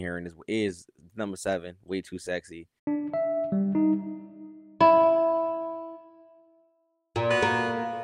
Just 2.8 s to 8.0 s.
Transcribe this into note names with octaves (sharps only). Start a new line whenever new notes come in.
D4
E5
G3
D#4
E4
A#2
B3 F#4
A#3